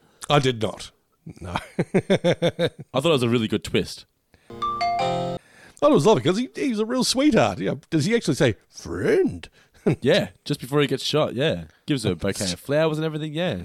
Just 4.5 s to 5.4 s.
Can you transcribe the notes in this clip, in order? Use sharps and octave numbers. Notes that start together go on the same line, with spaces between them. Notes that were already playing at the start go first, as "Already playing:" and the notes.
Already playing: A#2 G#3
D6
F5
C3 F3 C4 D#4 G5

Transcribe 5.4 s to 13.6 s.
Oh, it was lovely because he, he's a real sweetheart. You know, does he actually say friend? yeah, just before he gets shot. Yeah, gives her a bouquet of flowers and everything. Yeah.